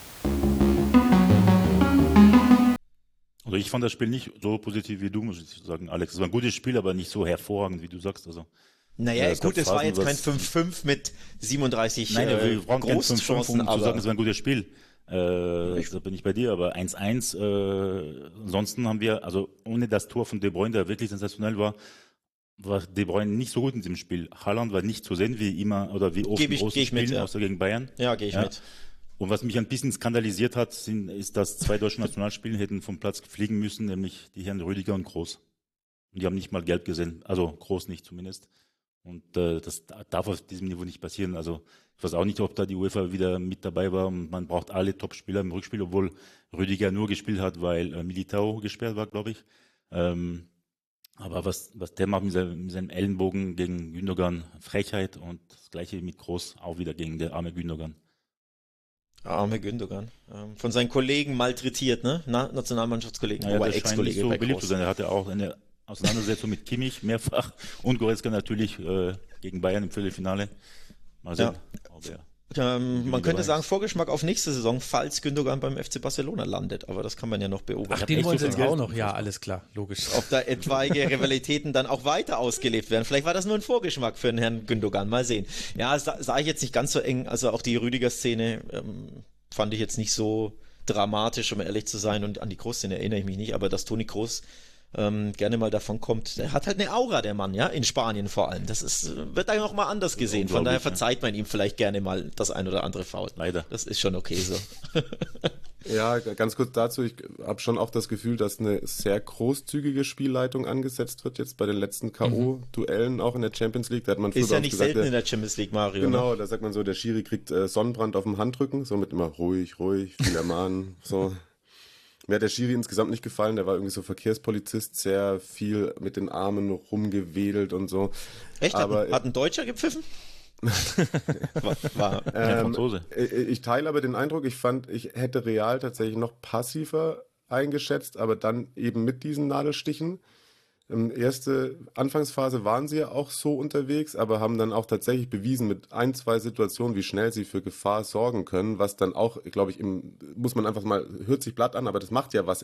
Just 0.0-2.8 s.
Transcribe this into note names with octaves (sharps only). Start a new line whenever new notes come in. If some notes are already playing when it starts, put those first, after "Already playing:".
C#2
C#2
C#2
C#2
B3
F#3
G#2
F#3
D#2
C#4
D#2
G#3
B3
B3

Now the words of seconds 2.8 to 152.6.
Also ich fand das Spiel nicht so positiv wie du, muss ich sagen, Alex. Es war ein gutes Spiel, aber nicht so hervorragend, wie du sagst. Also naja, ja, gut, es war jetzt kein 5-5 mit 37 Nein, äh, wir brauchen Großchancen, um aber zu sagen, es war ein gutes Spiel. Äh, da bin ich bei dir, aber 1-1. Äh, ansonsten haben wir, also ohne das Tor von De Bruyne, der wirklich sensationell war, war De Bruyne nicht so gut in diesem Spiel. Haaland war nicht zu sehen wie immer oder wie oft ich, großen Spielen, mit, ja. außer gegen Bayern. Ja, gehe ich ja. mit. Und was mich ein bisschen skandalisiert hat, sind, ist, dass zwei deutsche Nationalspiele hätten vom Platz fliegen müssen, nämlich die Herren Rüdiger und Groß. Und die haben nicht mal gelb gesehen, also Groß nicht zumindest. Und äh, das darf auf diesem Niveau nicht passieren. Also ich weiß auch nicht, ob da die UEFA wieder mit dabei war. Und man braucht alle Top-Spieler im Rückspiel, obwohl Rüdiger nur gespielt hat, weil äh, Militao gesperrt war, glaube ich. Ähm, aber was, was der macht mit seinem, mit seinem Ellenbogen gegen Gündogan, Frechheit und das gleiche mit Groß auch wieder gegen der arme Gündogan. Arme Gündogan. Ähm, von seinen Kollegen malträtiert, ne? Na, Nationalmannschaftskollegen, naja, aber Ex-Kollege. so beliebt zu sein. Er hatte auch eine Auseinandersetzung mit Kimmich mehrfach und Goretzka natürlich äh, gegen Bayern im Viertelfinale. Mal sehen, ja. ob er ähm, man könnte sagen, Vorgeschmack auf nächste Saison, falls Gündogan beim FC Barcelona landet, aber das kann man ja noch beobachten. Ach, den wollen sie jetzt auch noch, ja, alles klar, logisch. Ob da etwaige Rivalitäten dann auch weiter ausgelebt werden. Vielleicht war das nur ein Vorgeschmack für den Herrn Gündogan, mal sehen. Ja, sah, sah ich jetzt nicht ganz so eng, also auch die Rüdiger-Szene ähm, fand ich jetzt nicht so dramatisch, um ehrlich zu sein, und an die Großszene erinnere ich mich nicht, aber dass Toni Groß ähm, gerne mal davon kommt. Der hat halt eine Aura, der Mann, ja, in Spanien vor allem. Das ist, wird da noch mal anders gesehen. Von daher verzeiht man ihm vielleicht gerne mal das ein oder andere Foul. Leider. Das ist schon okay so. Ja, ganz kurz dazu. Ich habe schon auch das Gefühl, dass eine sehr großzügige Spielleitung angesetzt wird jetzt bei den letzten K.O.-Duellen, auch in der Champions League. Da hat man Ist ja nicht gesagt, selten in der Champions League, Mario. Genau, ne? da sagt man so, der Schiri kriegt äh, Sonnenbrand auf dem Handrücken, so mit immer ruhig, ruhig, viel ermahnen, so. Mir hat der Schiri insgesamt nicht gefallen, der war irgendwie so Verkehrspolizist, sehr viel mit den Armen rumgewedelt und so. Echt? Aber, hat, ein, hat ein Deutscher gepfiffen? war, war ähm, Franzose. Ich teile aber den Eindruck, ich fand, ich hätte Real tatsächlich noch passiver eingeschätzt, aber dann eben mit diesen Nadelstichen. Ähm, erste Anfangsphase waren sie ja auch so unterwegs, aber haben dann auch tatsächlich bewiesen mit ein, zwei Situationen, wie schnell sie für Gefahr sorgen können, was dann auch, glaube ich, im, muss man einfach mal, hört sich blatt an, aber das macht ja was